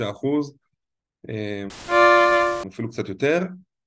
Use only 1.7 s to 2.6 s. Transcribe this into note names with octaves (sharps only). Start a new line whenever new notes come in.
F4 D5